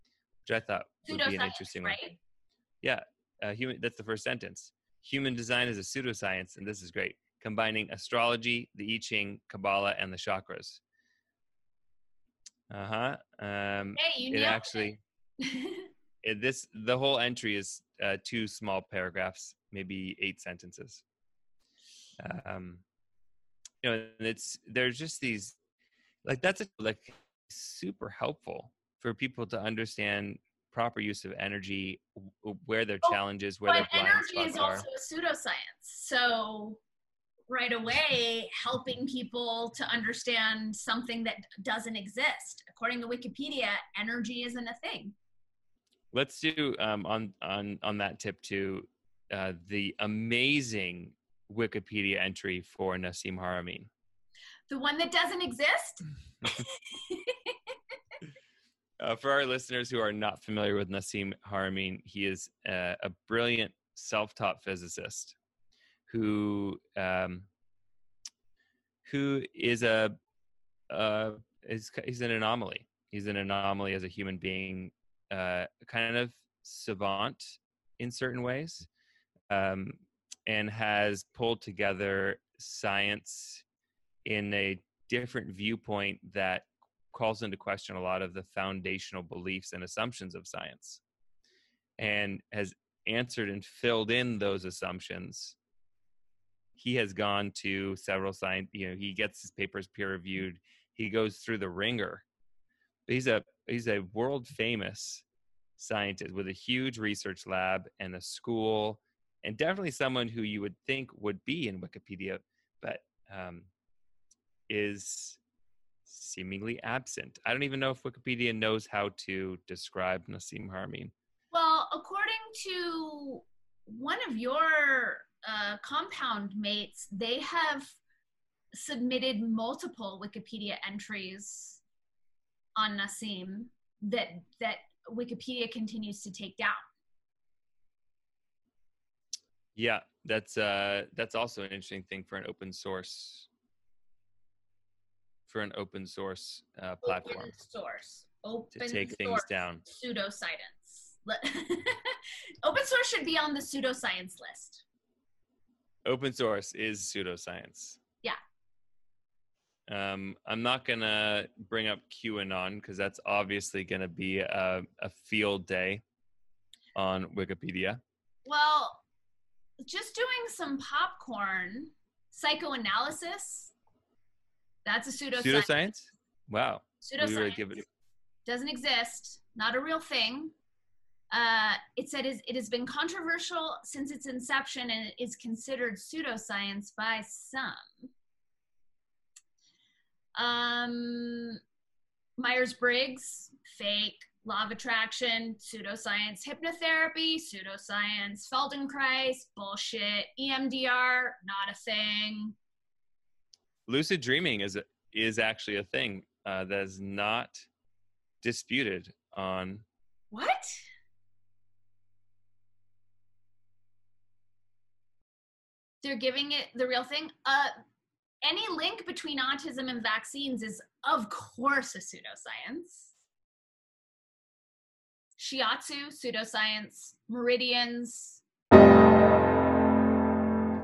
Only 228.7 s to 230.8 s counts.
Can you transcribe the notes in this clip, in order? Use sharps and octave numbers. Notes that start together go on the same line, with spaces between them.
F1 F2 A2 G3 D#5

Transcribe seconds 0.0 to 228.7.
which I thought would be an interesting one. Yeah, uh, human. That's the first sentence. Human design is a pseudoscience, and this is great, combining astrology, the I Ching, Kabbalah, and the chakras. Uh huh. Um, Hey, you it actually, it, this the whole entry is uh, two small paragraphs, maybe eight sentences. Um, you know, and it's there's just these, like that's a, like super helpful for people to understand proper use of energy, where their challenges, where but their blind energy spots is are. also a pseudoscience. So right away, helping people to understand something that doesn't exist. According to Wikipedia, energy isn't a thing. Let's do um, on on on that tip too. Uh, the amazing Wikipedia entry for Nassim Haramein. The one that doesn't exist? Uh, for our listeners who are not familiar with Nassim Haramein, he is uh, a brilliant self-taught physicist who um, who is a uh, is he's an anomaly. He's an anomaly as a human being, uh, kind of savant in certain ways, um, and has pulled together science in a different viewpoint that calls into question a lot of the foundational beliefs and assumptions of science and has answered and filled in those assumptions. He has gone to several science you know he gets his papers peer reviewed he goes through the ringer he's a he's a world famous scientist with a huge research lab and a school and definitely someone who you would think would be in wikipedia but um, is seemingly absent. I don't even know if Wikipedia knows how to describe Nassim Haramein. Well, according to one of your uh, compound mates, they have submitted multiple Wikipedia entries on Nassim that that Wikipedia continues to take down. Yeah, that's uh that's also an interesting thing for an open source for an open source uh, platform Open source. Open to take things down. Pseudoscience. Open source should be on the pseudoscience list. Open source is pseudoscience. Yeah. Um, I'm not gonna bring up QAnon because that's obviously gonna be a, a field day on Wikipedia. Well, just doing some popcorn psychoanalysis. That's a pseudoscience. Pseudoscience? Wow. Pseudoscience We it doesn't exist. Not a real thing. Uh, it said is it has been controversial since its inception and it is considered pseudoscience by some. Um, Myers Briggs, fake. Law of attraction, pseudoscience. Hypnotherapy, pseudoscience. Feldenkrais, bullshit. EMDR, not a thing. lucid dreaming is is actually a thing uh, that is not disputed on What? They're giving it the real thing. Uh, any link between autism and vaccines is, of course, a pseudoscience. Shiatsu, pseudoscience, meridians,